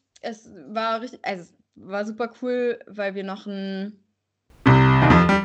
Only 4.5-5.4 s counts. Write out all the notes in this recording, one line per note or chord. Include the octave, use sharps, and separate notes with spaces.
C2 C3
D#2 D#3
F2 F3
G3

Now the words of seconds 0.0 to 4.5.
es war richtig, also es war super cool, weil wir noch ein